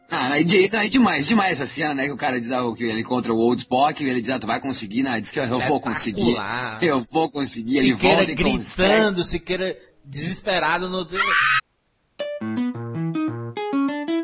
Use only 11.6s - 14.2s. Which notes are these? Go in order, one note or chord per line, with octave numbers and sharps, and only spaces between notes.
D5
A2
B3
A#2
E3
D#4
A#2
G#4
C#4
D4
E4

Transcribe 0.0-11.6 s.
Ah, aí, de- aí demais, demais essa cena, né? Que o cara diz ah, que ele encontra o Old Spock e ele diz, ah, tu vai conseguir, né? Diz que eu vou conseguir. Eu vou conseguir, ele volta e consegue. gritando, Siqueira desesperado no...